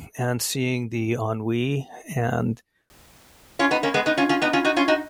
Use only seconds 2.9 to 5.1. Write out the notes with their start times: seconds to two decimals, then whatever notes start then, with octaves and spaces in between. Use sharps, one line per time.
3.59 C#4 F4
3.71 B3 D#4
3.83 A#3 C#4
3.94 G#3 B3
4.06 B3 D#4
4.17 C#4 F4
4.29 C#4 F4
4.42 B3 D#4
4.53 C#4 F4
4.65 D#4 F#4
4.76 C#4 F4
4.88 D#4 F#4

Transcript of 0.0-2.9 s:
and seeing the ennui and